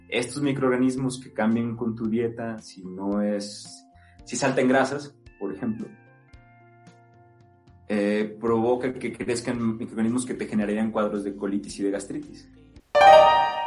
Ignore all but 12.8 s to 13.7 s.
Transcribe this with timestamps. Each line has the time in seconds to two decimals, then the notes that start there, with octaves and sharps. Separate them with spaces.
12.95 D5
13.01 G5
13.07 D#5
13.13 A#5